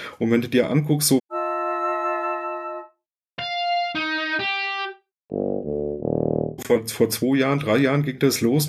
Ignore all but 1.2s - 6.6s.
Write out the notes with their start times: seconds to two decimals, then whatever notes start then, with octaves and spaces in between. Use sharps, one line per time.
1.31 F4 D#5 A5 E6
3.39 F5
3.95 D#4
4.39 G4
5.31 G1
5.64 D2
6.00 D#1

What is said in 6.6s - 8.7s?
vor, vor zwei zwei Jahren, drei Jahren ging das los